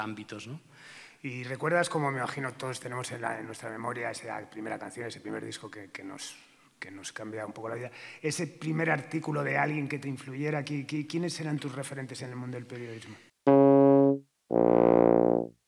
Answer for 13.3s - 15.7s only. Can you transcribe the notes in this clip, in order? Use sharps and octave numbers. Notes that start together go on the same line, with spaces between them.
C#3
A#1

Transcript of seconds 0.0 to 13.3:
ámbitos. ¿no? Y recuerdas, como me imagino todos tenemos en, nuestra memoria, esa primera canción, ese primer disco que, nos, que nos cambia un poco la vida, ese primer artículo de alguien que te influyera, ¿quiénes eran tus referentes en el mundo del periodismo?